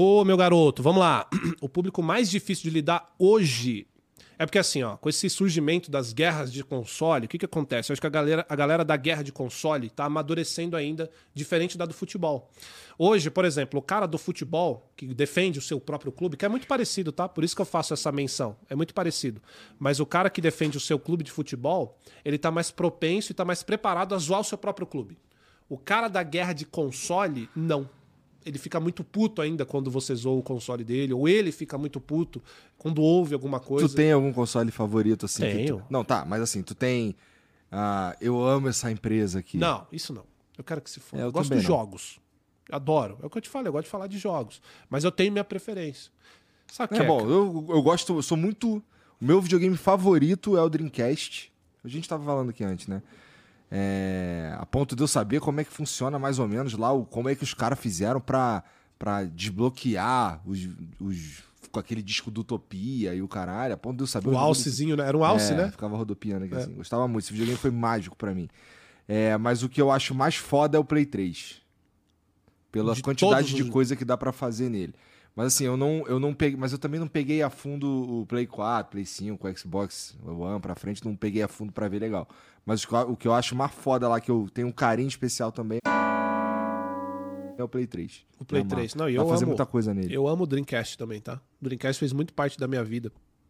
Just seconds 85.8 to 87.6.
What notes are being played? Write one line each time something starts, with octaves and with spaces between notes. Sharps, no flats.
G2 A3 C#4 D4 B5 D6